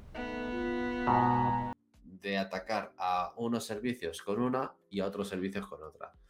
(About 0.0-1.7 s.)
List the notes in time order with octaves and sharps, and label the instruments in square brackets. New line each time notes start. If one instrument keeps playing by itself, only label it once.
[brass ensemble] A3 D#4 [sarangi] B3
[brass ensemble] F4
[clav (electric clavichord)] G#2 B2 [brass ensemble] G#5 A#5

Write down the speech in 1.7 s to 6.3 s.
de atacar a unos servicios con una y a otros servicios con otra.